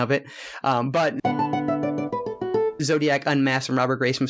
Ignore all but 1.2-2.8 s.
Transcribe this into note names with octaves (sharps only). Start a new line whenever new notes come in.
D3 B3 D4 F#5
A5
F#5
E5
D5
D5
B4
A4
F#4
A4